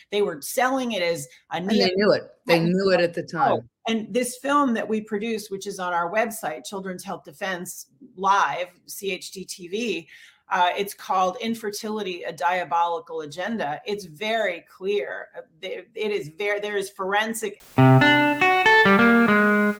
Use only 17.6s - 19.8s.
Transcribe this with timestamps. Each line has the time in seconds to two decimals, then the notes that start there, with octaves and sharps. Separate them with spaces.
17.78 C3
18.01 D4
18.41 F#4
18.66 A4
18.85 G3
18.99 A#3
19.28 G#3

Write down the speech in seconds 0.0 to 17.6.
They were selling it as a and they knew it. They knew it at the time. And this film that we produced, which is on our website, Children's Health Defense Live, CHD TV, uh, it's called Infertility, a Diabolical Agenda. It's very clear. Uh, it is very, there is forensic